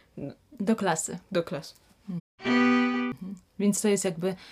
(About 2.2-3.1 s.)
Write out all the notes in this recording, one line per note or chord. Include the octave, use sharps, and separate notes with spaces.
B3 G4